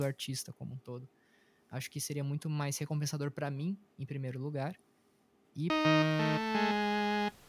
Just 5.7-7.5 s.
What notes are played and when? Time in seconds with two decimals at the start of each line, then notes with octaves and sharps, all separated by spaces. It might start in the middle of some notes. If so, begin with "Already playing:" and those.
Already playing: D#4
5.85 D#3
6.19 A3
6.55 G#3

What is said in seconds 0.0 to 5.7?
artista como um todo. Acho que seria muito mais recompensador para mim, em primeiro lugar, e